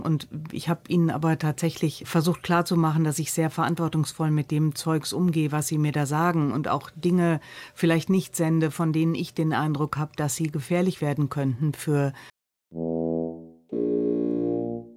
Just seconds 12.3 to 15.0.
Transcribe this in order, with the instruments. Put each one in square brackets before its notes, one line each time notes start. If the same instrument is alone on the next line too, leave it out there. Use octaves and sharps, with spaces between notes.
[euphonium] E2
[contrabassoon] A#1 [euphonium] G#4
[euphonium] A#2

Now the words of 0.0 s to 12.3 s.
Und ich habe ihnen aber tatsächlich versucht klarzumachen, dass ich sehr verantwortungsvoll mit dem Zeugs umgehe, was sie mir da sagen und auch Dinge vielleicht nicht sende, von denen ich den Eindruck habe, dass sie gefährlich werden könnten für